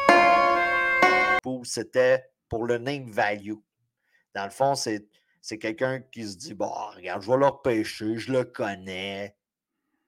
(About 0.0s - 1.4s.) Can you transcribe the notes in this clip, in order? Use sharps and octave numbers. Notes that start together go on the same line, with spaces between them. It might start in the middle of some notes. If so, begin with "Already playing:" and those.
Already playing: C#5
F4
C5
F#4